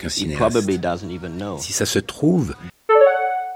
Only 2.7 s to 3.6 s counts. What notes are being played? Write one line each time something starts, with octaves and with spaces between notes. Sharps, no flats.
A4
D5
C#5
F#5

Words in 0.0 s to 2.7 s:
qu'un cinéaste. Si ça se trouve,